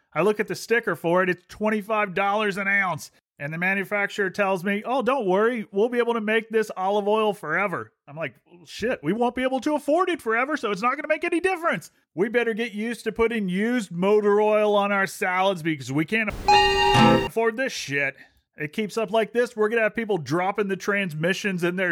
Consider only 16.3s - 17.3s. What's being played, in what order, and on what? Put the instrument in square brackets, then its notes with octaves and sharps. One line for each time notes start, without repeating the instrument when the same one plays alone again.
[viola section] G4 A#5 [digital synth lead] G#5
[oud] C3 E3 A3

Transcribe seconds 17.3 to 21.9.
afford this shit. It keeps up like this, we're going to have people dropping the transmissions in their